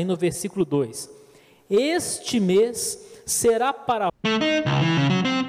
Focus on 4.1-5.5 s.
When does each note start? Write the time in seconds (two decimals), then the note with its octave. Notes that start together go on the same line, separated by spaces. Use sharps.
4.25 A3
4.41 D#4
4.66 C#2
4.82 E3
4.97 C#3
5.10 F#3
5.25 C4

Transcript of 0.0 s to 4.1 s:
no versículo 2: Este mês será para